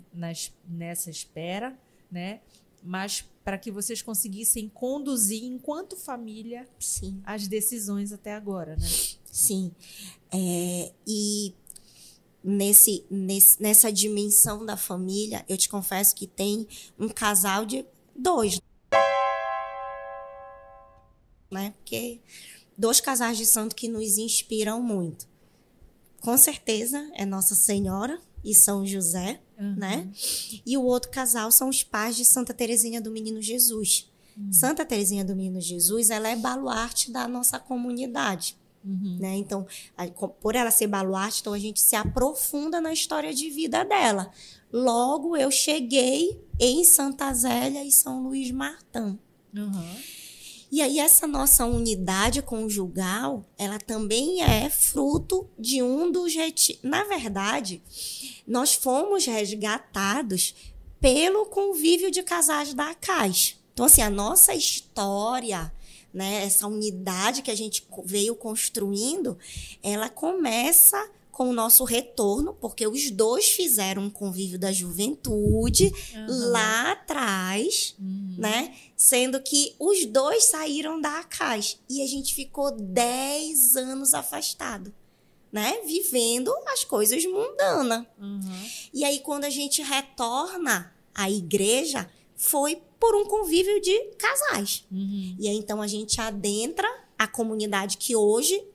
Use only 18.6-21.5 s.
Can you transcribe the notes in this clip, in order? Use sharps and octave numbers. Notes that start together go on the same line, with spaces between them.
C#5 E5 G5 C6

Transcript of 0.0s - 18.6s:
nas, nessa espera, né? Mas para que vocês conseguissem conduzir enquanto família Sim. as decisões até agora, né? Sim. É, e nesse, nesse, nessa dimensão da família, eu te confesso que tem um casal de dois,